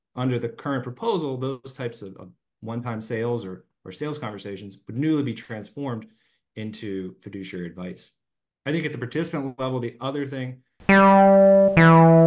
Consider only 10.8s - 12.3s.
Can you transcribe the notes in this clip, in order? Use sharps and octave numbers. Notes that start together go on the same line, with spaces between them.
G3
E3